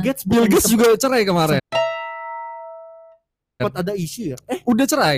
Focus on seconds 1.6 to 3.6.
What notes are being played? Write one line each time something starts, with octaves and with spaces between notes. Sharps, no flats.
E5 A#5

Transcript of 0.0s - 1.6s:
Gates Bill Gates sempat- juga cerai kemarin.